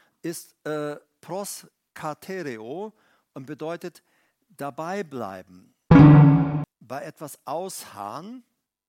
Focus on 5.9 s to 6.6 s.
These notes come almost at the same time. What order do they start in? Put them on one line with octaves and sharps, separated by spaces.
E3 C#4 D3